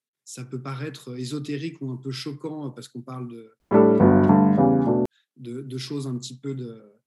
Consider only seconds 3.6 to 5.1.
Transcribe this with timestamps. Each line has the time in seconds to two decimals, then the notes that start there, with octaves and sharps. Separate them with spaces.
3.71 A2 G3 D4 A4
4.00 G1 G2 F#3 B3
4.29 G2 D3 A3
4.58 E2 C#3 G3
4.87 B2 A3 D4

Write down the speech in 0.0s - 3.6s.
ça peut paraître ésotérique ou un peu choquant parce qu'on parle